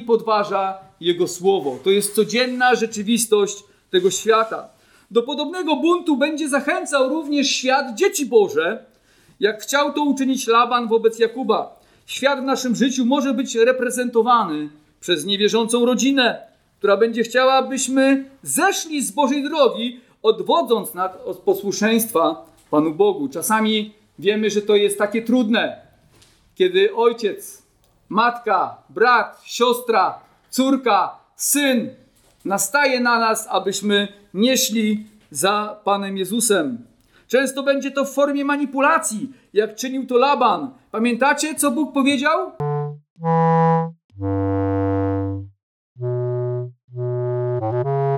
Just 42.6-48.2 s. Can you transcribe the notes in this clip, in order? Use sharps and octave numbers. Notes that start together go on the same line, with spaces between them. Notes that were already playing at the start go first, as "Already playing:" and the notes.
Already playing: D3
E3
G2
B2
B2
A2
B2
C#3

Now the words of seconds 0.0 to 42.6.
podważa Jego słowo. To jest codzienna rzeczywistość tego świata. Do podobnego buntu będzie zachęcał również świat dzieci Boże, jak chciał to uczynić Laban wobec Jakuba. Świat w naszym życiu może być reprezentowany przez niewierzącą rodzinę, która będzie chciała, abyśmy zeszli z Bożej drogi, odwodząc nas od posłuszeństwa Panu Bogu. Czasami wiemy, że to jest takie trudne, kiedy ojciec, matka, brat, siostra, córka, syn nastaje na nas, abyśmy nie szli za Panem Jezusem. Często będzie to w formie manipulacji, jak czynił to Laban. Pamiętacie, co Bóg powiedział?